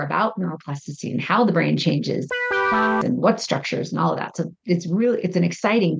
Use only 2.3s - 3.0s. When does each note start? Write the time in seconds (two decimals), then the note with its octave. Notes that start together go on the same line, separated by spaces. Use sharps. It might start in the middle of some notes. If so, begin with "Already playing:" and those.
2.31 B4
2.51 G4
2.72 A3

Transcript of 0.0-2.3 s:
about neuroplasticity and how the brain changes